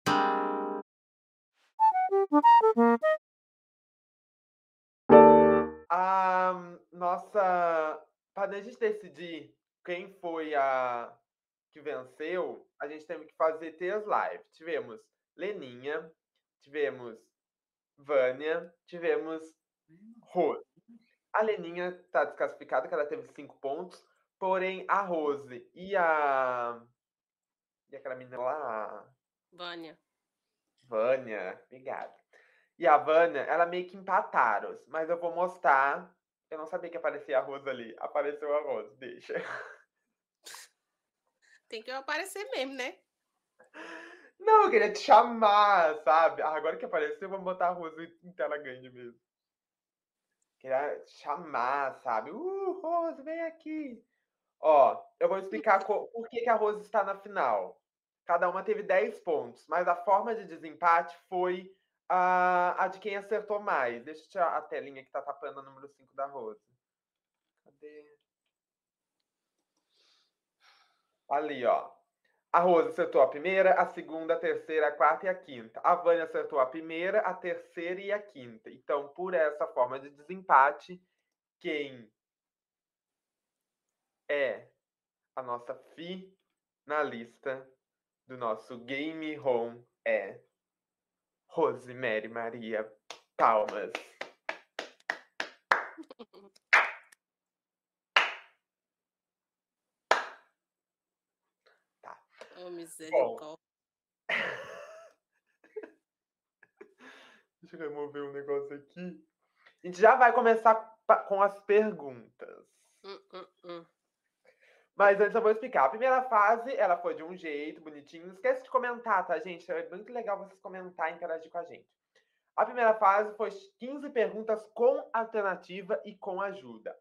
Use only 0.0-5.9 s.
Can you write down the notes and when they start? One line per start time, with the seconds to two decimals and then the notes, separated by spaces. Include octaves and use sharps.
0.06 G3 G#3 A#3 C4 D4
1.80 A5
1.93 F#5
2.10 G4
2.31 D4
2.43 A#5
2.62 A4
2.76 A#3
3.02 D#5
5.09 D#2 G4 A4 D5 A5